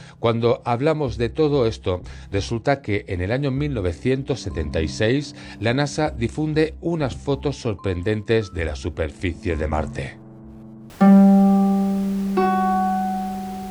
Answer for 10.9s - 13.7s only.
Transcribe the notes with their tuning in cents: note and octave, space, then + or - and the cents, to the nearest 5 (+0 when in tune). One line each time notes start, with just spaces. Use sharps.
G3 +0
F#4 +20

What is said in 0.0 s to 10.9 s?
Cuando hablamos de todo esto, resulta que en el año 1976 la NASA difunde unas fotos sorprendentes de la superficie de Marte.